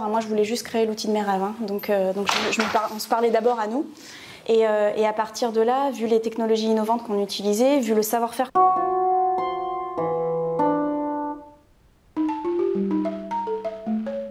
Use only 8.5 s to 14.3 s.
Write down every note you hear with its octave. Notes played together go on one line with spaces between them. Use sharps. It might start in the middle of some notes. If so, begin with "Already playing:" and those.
F#4
F4
C6
E3
D4
D#4
A5
F4
G4
G3
D#4
E5
A#5
A4
E5
A3
C#5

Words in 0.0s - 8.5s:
Moi, je voulais juste créer l'outil de mes rêves, hein. donc, donc on se parlait d'abord à nous. Euh, et, à partir de là, vu les technologies innovantes qu'on utilisait, vu le savoir-faire